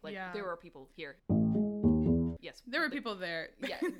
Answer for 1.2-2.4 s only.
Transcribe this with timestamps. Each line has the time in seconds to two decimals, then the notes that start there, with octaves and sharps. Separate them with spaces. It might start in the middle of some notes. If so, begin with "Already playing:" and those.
1.29 A1
1.55 G#3
1.83 D#2
2.06 E2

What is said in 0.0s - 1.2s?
Like Yeah. there were people here.